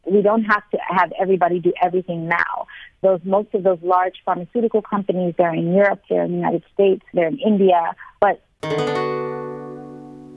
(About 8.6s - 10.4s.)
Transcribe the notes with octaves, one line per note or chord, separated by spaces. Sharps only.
D#3
D3
B3
D4
F#4